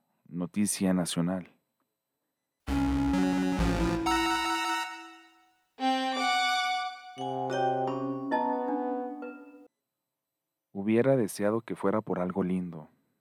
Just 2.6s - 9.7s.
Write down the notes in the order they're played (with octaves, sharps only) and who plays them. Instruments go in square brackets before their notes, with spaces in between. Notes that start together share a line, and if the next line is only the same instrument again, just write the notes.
[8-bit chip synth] C2 [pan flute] C#4
[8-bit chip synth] F#3
[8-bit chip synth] A1 F3 [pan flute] C#4
[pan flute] E4
[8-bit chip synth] F#5 A#5 E6
[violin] C4 G5
F#5 D6
[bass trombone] C3 [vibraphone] F#5 G#5
[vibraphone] F#4 D#5 G5 [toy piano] G#4 C#5
[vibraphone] C#4 [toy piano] G#4 B5
[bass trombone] B3 [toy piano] E4 D#5 A5
[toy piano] D4
B4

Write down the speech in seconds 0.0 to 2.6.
noticia nacional